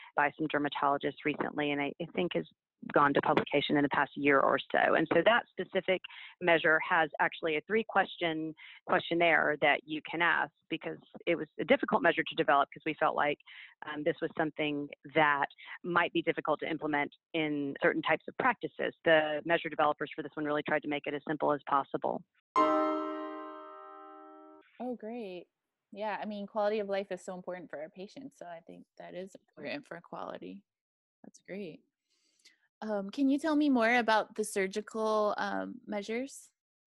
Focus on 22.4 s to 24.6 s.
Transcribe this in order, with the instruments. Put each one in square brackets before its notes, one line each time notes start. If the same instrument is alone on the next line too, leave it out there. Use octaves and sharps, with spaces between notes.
[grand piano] D#4 G4 A4 C6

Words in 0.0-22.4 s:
by some dermatologists recently, and I, I think is gone to publication in the past year or so. And so that specific measure has actually a three question questionnaire that you can ask because it was a difficult measure to develop because we felt like um, this was something that might be difficult to implement in certain types of practices. The measure developers for this one really tried to make it as simple as possible.